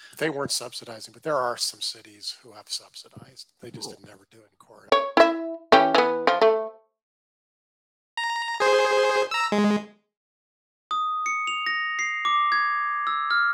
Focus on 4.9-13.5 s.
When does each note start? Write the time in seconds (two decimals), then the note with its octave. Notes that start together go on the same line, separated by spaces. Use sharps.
4.92 C#5
5.17 E4 E5
5.72 E3 C#4 G4
5.94 E3 B3
6.27 F3
6.41 A3
8.17 A#5
8.60 G#4 C5
9.31 A#5 E6
9.52 G#3
10.91 D#6
11.26 C#7
11.47 F7
11.66 A#6
11.99 C7
12.25 D6
12.52 G#6
13.07 E6
13.31 F6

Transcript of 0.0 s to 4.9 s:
They weren't subsidizing, but there are some cities who have subsidized. They just didn't never do it in court.